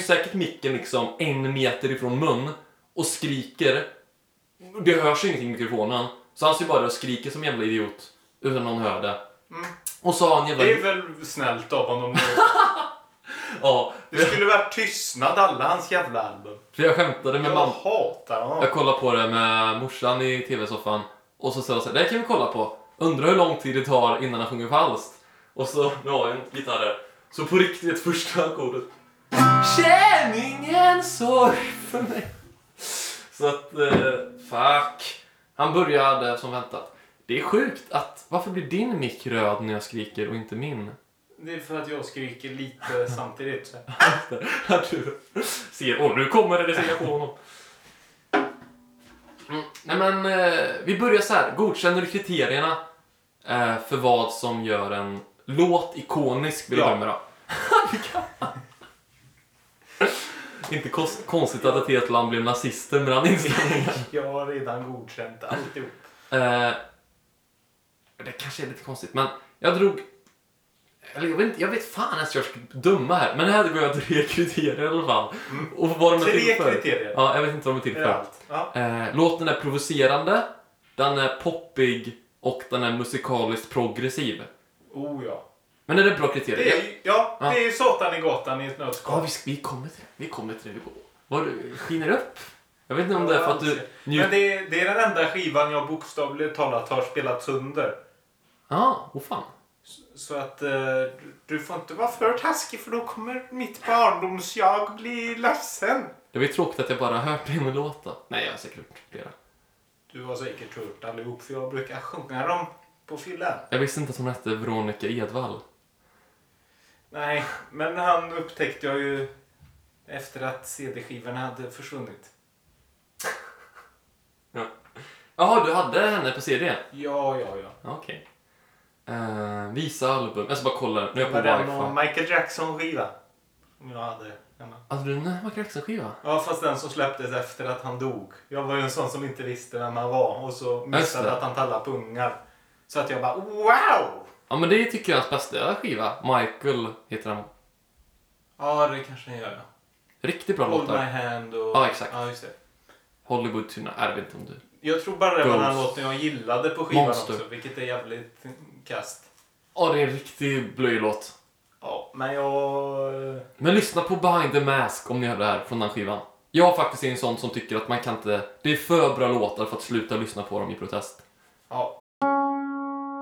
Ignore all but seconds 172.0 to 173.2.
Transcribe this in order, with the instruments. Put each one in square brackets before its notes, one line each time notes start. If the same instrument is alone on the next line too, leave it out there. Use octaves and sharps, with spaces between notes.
[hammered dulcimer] C#4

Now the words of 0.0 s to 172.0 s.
säkert micken liksom en meter ifrån mun och skriker. Det hörs ju ingenting i mikrofonen. Så han står bara och skriker som en jävla idiot. Utan någon hör det. Och så har han jävla... Det är väl snällt av honom. Ja, Det skulle varit tystnad alla hans jävla album. för jag skämtade med Jag mamma. hatar honom. Jag kollade på det med morsan i tv-soffan och så sa jag så här, det här kan vi kolla på. Undrar hur lång tid det tar innan han sjunger falskt. Och så, nu har jag en gitarr där. Så på riktigt första ackordet. Känn ingen sorg för mig. Så att, eh, fuck. Han började som väntat. Det är sjukt att, varför blir din mick röd när jag skriker och inte min? Det är för att jag skriker lite samtidigt. Att du ser, åh nu kommer det, det ser jag på honom. Mm, nej men, eh, vi börjar så här. Godkänner du kriterierna eh, för vad som gör en låt ikonisk? Vill du Ja. med då? Inte kos- konstigt att ett helt land blev nazister med den inställningen. Jag har redan godkänt alltihop. Eh, det kanske är lite konstigt, men jag drog... Eller jag vet, inte, jag vet fan ens jag ska döma här, men här går jag tre kriterier i alla fall. Och vad de är Tre till för. kriterier. Ja, jag vet inte vad de är till för. Ja. Eh, låten är provocerande, den är poppig och den är musikaliskt progressiv. Oh ja. Men är det bra kriterier? Det är, ja, Ja. det är ju Satan i gatan i ett Ja, nötskal. vi, vi kommer till det. Vi kommer till det. Vi. Vad du skiner upp? Jag vet inte om det är för att du Men njuter... det är, det är den enda skivan jag bokstavligt talat har spelat sönder. Ja, åh fan. Så att eh, du, får inte vara för taskig för då kommer mitt barndomsjag bli ledsen. Det var ju tråkigt att jag bara hört en låt då. Nej, jag har säkert hört flera. Du har säkert hört allihop för jag brukar sjunga dem på fyllan. Jag visste inte att hon hette Veronica Edvall. Nej, men han upptäckte jag ju efter att CD-skivorna hade försvunnit. Jaha, du hade henne på CD? Ja, ja, ja. Ja, Okej. Eh, visa album. Jag ska bara kolla. Nu är Det jag på var och wifi. Michael Jackson-skiva. Som jag hade hemma. Hade du en Michael Jackson-skiva? Ja, fast den som släpptes efter att han dog. Jag var ju en sån som inte visste vem han var och så missade det. att han tallade på ungar. Så att jag bara wow! Ja, men det tycker jag är hans bästa skiva. Michael heter han. Ja, det kanske den gör. Riktigt bra Hold my låtar. hand och... Ja, exakt. Ja, just det. Hollywood Tuna. Jag vet inte om du... Jag tror bara det var den låten jag gillade på skivan Monster. också, vilket är jävligt kast. Ja, det är en riktig blöjlåt. Ja, men jag... Men lyssna på Behind the Mask om ni hör det här från den skivan. Jag faktiskt är en sån som tycker att man kan inte... Det är för bra låtar för att sluta lyssna på dem i protest. Ja.